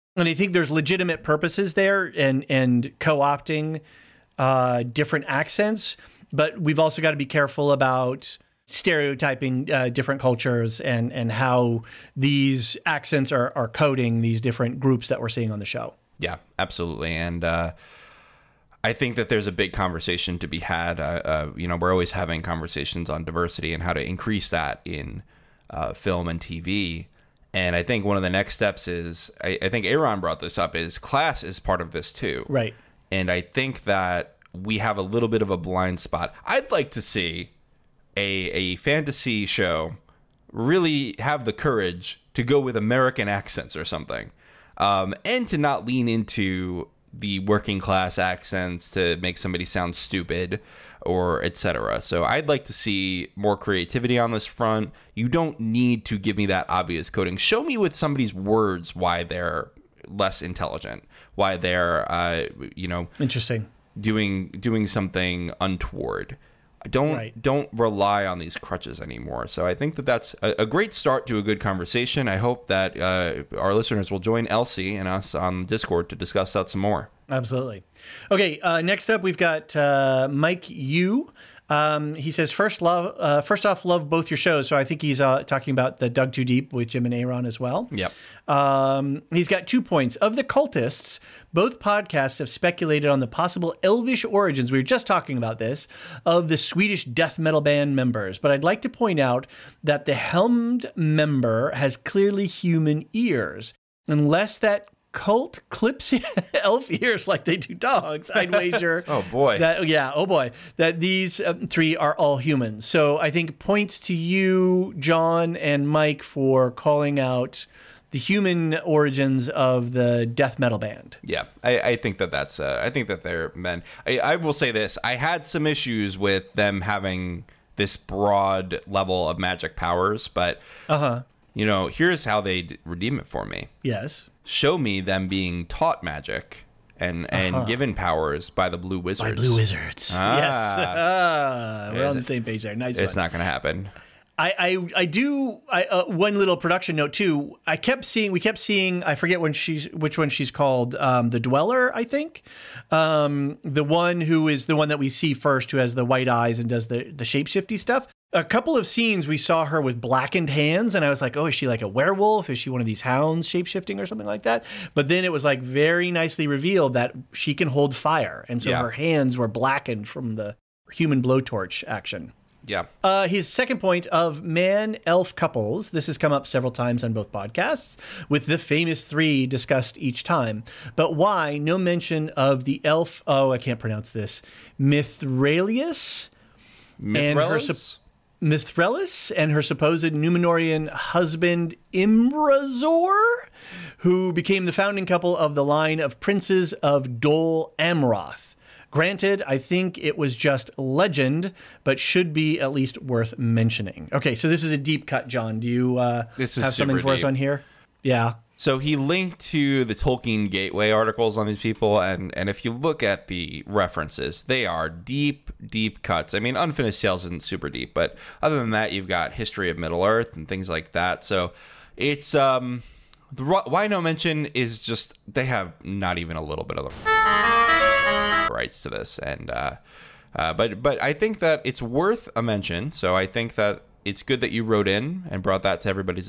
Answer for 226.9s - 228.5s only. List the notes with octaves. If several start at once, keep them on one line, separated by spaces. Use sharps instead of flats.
A4
G#3
A#3
E4
C#5
G#3
E4